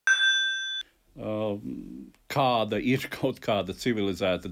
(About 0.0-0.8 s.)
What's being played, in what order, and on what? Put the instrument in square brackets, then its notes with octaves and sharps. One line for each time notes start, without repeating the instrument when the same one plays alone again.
[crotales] G6